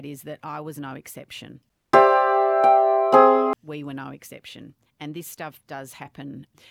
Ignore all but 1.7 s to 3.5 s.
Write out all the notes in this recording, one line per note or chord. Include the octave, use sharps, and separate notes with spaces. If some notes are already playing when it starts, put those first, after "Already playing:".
G4 C5 D5 E5
G5
C4 G#4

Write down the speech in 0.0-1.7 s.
is that I was no exception.